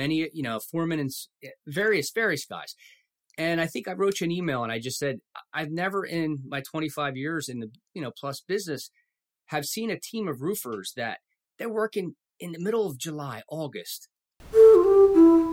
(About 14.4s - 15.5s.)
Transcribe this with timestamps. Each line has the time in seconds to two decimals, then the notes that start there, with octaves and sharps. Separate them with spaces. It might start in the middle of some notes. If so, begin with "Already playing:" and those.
14.54 A4
14.75 F4
14.84 G4
15.15 E4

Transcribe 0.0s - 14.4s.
many, you know, foremen and various, various guys. And I think I wrote you an email and I just said, I've never in my 25 years in the, you know, plus business have seen a team of roofers that they're working in the middle of July, August,